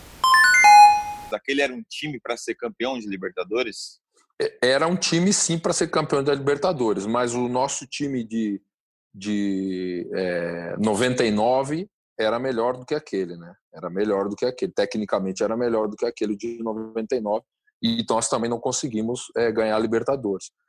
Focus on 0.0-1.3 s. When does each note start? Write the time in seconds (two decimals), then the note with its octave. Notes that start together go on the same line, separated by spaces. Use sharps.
0.24 C6
0.34 A6
0.44 F#6
0.54 C7
0.64 G#5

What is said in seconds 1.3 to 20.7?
Aquele era um time para ser campeão de Libertadores? Era um time, sim, para ser campeão da Libertadores, mas o nosso time de, de é, 99 era melhor do que aquele, né? Era melhor do que aquele. Tecnicamente era melhor do que aquele de 99. E nós também não conseguimos é, ganhar a Libertadores.